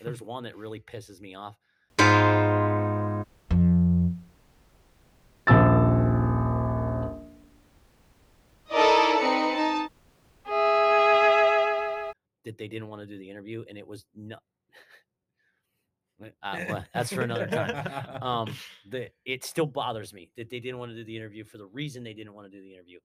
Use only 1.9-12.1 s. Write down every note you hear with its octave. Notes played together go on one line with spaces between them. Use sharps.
G#2 G#3 B3 F4 C5 F5
F2
D#1 A#1 F3 E6 A6
D#4 E4 A4 A#4 D5 D#5
C4 D#4 B4 C#7
D#4 A5
G#4 E5